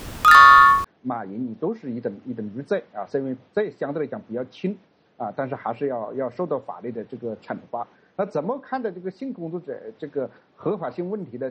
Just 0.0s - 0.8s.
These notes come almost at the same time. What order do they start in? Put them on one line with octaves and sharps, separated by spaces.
D#6 F6 A6 C#6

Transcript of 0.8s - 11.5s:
马淫，你都是一等一等于罪啊，是因为这相对来讲比较轻啊，但是还是要要受到法律的这个惩罚。那怎么看待这个性工作者这个合法性问题呢？